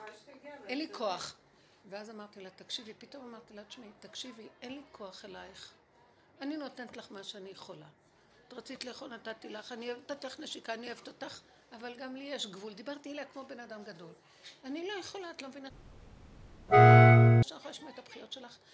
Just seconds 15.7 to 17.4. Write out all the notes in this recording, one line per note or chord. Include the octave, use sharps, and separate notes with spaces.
A#2 G#4 E5 F#5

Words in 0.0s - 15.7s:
אין לי כוח. ואז אמרתי לה, תקשיבי, פתאום אמרתי לה, תשמעי, תקשיבי, אין לי כוח אלייך. אני נותנת לך מה שאני יכולה. את רצית לאכול, נתתי לך, אני אוהבת אותך נשיקה, אני אוהבת אותך, אבל גם לי יש גבול. דיברתי אליה כמו בן אדם גדול. אני לא יכולה, את לא מבינה